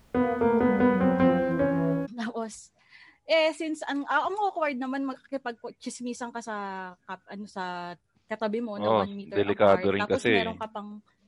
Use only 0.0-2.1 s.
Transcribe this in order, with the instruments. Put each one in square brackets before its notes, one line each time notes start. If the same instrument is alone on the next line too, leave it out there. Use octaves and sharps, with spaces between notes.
[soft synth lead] A#3 [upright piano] B3
[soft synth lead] A3 [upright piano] A#3
[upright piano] B3
[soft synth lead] G3
[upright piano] B3
[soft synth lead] F#3
[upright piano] C4
[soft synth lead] F3 [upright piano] C4
[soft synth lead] E3
[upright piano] C#4
[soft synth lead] E3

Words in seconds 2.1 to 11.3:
Tapos, eh, since ang, ah, ang awkward naman makikipag-chismisan ka sa, kap, ano, sa katabi mo na Oh, one meter delikado apart. rin Tapos kasi. meron ka pang,